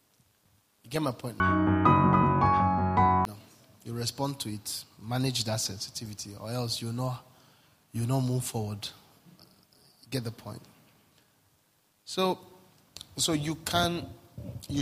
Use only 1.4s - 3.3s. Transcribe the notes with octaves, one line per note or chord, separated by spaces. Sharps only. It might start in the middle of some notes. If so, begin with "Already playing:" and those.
Already playing: F#2 C#6 F#6
D#4
F#2
F#1 B5 D#6
F#3
B5 D#6
F#3
F#2 G#5 C#6
F#2
F#2
F#2 F#5 B5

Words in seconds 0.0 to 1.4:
You get my point